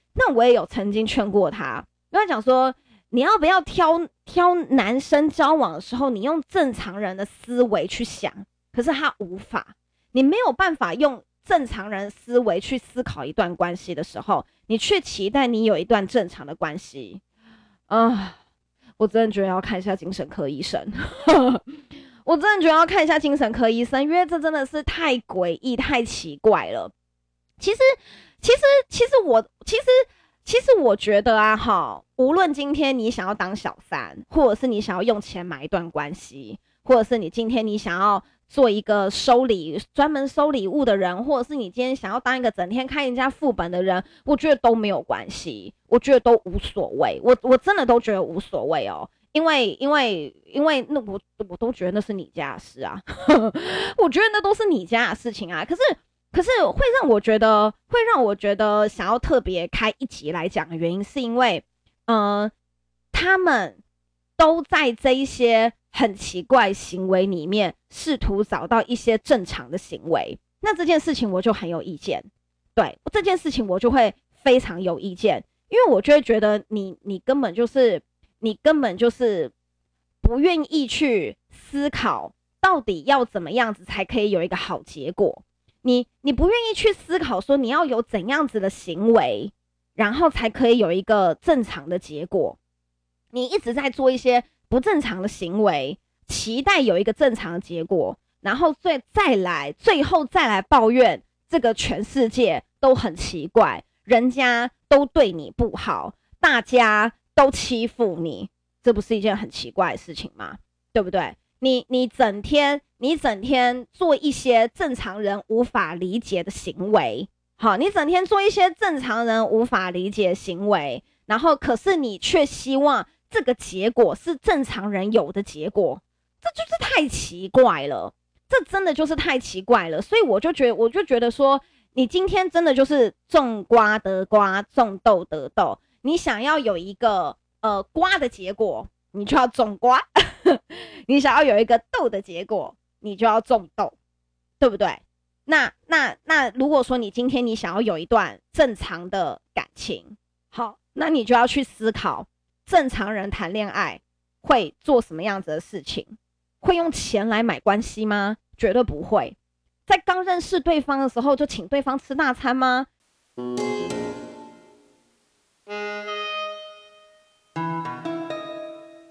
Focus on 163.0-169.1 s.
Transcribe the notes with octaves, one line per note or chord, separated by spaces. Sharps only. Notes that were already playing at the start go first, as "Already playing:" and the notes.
B2
G#4 C5
F2
A#1 F2
G#3
D#5
E3
B2
E4
D#5